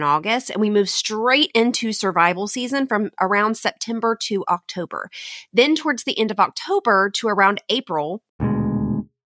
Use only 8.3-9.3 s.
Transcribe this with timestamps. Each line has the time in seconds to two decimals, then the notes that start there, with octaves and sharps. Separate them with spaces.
8.40 D#1 D2 B2 G#3